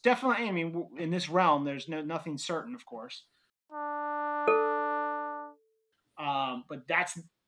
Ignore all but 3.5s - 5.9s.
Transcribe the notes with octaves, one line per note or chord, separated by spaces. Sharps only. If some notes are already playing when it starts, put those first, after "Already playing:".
D4
A4